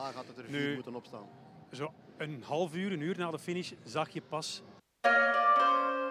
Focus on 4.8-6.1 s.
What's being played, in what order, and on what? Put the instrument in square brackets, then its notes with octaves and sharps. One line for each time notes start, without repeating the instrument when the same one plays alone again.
[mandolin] A#3 C#5 D#5 F6
D5
C#4 C5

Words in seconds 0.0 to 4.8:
Vandaag had het er vier nu, moeten opstaan. Zo een half uur, een uur na de finish zag je pas